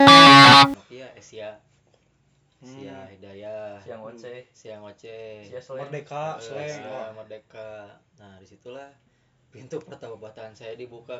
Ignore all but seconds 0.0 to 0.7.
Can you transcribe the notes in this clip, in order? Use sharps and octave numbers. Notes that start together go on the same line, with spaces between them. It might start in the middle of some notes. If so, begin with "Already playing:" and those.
Already playing: C#4
E3
C#3
B2
C#3